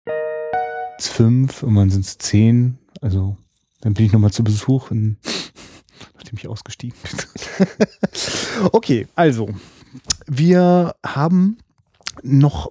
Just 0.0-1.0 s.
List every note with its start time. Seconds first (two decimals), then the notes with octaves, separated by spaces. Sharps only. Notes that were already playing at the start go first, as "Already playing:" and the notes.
0.07 A#4 D#5
0.53 F#5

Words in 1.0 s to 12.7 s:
es fünf, und wann sind es zehn. Also dann bin ich nochmal zu Besuch, in, nachdem ich ausgestiegen bin. okay, also wir haben noch